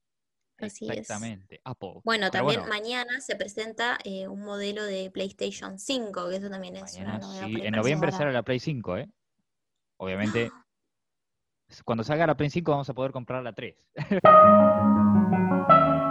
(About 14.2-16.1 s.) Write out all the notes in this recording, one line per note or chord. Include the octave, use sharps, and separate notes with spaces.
F#3 D#5
G#2
C#4
G#2
G#2
F#3
F#3
C#4
D#2 E5
C#4